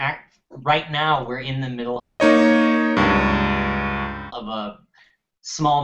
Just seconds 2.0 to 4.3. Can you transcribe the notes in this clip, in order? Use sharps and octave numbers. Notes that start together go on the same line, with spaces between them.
A#3 D#4 C#5 D#5
C#2 G2